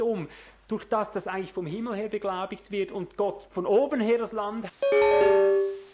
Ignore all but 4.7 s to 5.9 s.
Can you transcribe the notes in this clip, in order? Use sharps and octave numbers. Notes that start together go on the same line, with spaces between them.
C#5
G#4
A5
D5
G4